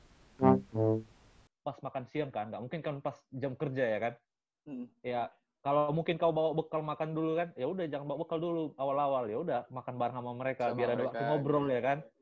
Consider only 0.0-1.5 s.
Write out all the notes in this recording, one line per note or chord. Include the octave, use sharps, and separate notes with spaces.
G2 C3
A2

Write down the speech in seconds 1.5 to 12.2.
pas makan siang kan, nggak mungkin kan pas jam kerja ya kan. Hmm. Ya kalau mungkin kau bawa bekal makan dulu kan, ya udah jangan bawa bekal dulu awal-awal ya udah makan bareng sama mereka Sama biar ada mereka, waktu ngobrol ya kan.